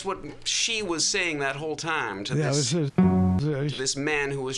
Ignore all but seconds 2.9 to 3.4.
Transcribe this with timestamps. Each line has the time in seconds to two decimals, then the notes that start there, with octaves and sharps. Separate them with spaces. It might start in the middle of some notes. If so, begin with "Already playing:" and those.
2.98 F#2 F#3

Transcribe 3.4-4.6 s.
is. Uh, to this man who was